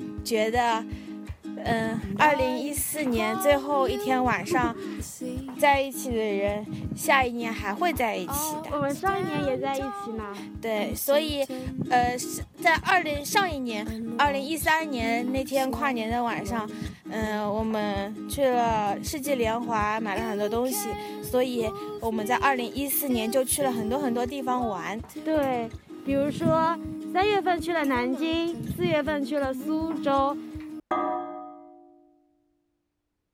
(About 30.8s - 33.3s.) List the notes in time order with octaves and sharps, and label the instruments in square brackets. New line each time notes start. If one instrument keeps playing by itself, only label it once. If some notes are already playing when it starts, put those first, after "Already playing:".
[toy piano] D4 F4 D#5 F#5 D6 D#6